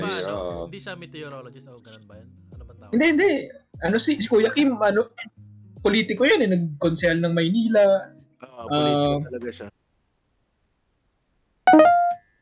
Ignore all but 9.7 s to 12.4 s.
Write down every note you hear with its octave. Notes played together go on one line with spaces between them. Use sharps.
F#5
D#4
D#5
F5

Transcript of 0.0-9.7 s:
Oo. Hindi siya meteorologist o ganun ba yan? Ano ba tawag? Hindi, hindi. Ano si, si Kuya Kim, ano, politiko yan eh, nag-konsehal ng Maynila, Oo, politiko Um, talaga siya.